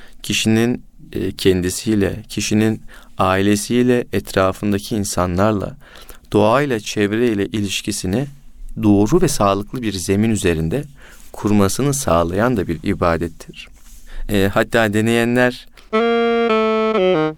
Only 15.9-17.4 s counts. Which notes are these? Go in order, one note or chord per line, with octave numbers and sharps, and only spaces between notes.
A3
A#3
A3
A3
F#3
D#3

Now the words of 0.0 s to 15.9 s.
kişinin e, kendisiyle, kişinin ailesiyle, etrafındaki insanlarla, doğayla, çevreyle ilişkisini doğru ve sağlıklı bir zemin üzerinde kurmasını sağlayan da bir ibadettir. E, hatta deneyenler